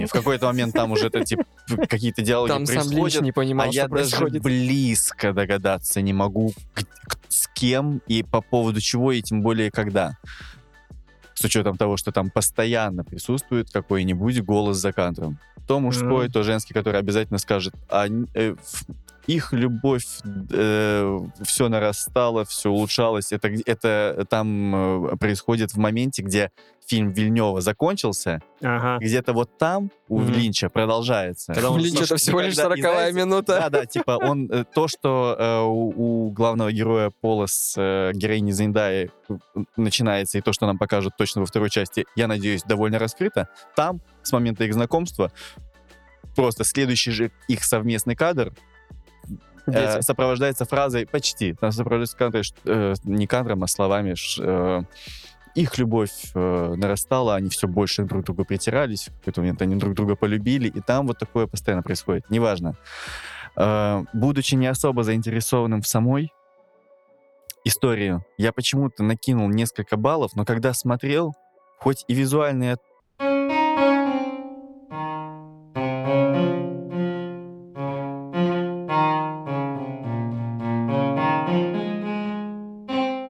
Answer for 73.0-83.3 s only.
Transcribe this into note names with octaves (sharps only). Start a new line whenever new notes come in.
C#4
D#4
C#4
C4
D#3
C3
C#3
F3
F3
C#3
F3
D#3
C#3
C3
A#2
A#2
A#2
C#3
D#3
F3
G#3
G#3
C4